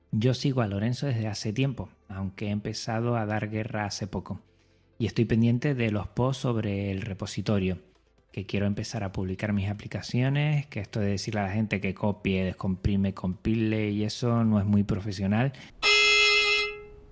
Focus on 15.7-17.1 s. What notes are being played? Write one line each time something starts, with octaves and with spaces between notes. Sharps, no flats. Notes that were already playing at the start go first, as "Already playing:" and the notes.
G#4 E6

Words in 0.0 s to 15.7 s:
Yo sigo a Lorenzo desde hace tiempo, aunque he empezado a dar guerra hace poco y estoy pendiente de los posts sobre el repositorio, que quiero empezar a publicar mis aplicaciones, que esto de decirle a la gente que copie, descomprime, compile y eso no es muy profesional